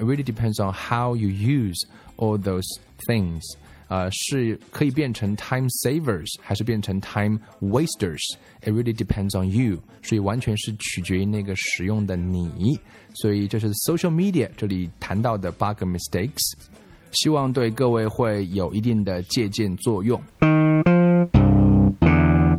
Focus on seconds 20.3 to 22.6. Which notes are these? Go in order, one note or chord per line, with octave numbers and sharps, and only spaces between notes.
D#3
F3
C2 G2
E2 D3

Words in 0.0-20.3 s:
It really depends on how you use all those things，呃，是可以变成 time savers，还是变成 time wasters？It really depends on you，所以完全是取决于那个使用的你。所以这是 social media 这里谈到的八个 mistakes，希望对各位会有一定的借鉴作用。